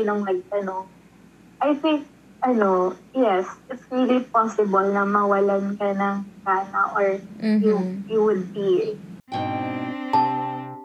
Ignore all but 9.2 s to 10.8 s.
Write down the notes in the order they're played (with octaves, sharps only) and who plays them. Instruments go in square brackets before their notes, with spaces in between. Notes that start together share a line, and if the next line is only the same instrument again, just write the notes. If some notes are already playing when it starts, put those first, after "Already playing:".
[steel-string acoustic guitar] G#2 B2 G5 [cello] C4 D4
[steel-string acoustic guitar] C3 [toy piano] A5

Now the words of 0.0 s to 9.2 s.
ng nagtanong, I think, ano, yes, it's really possible na mawalan ka ng kana or you Mhm. you would be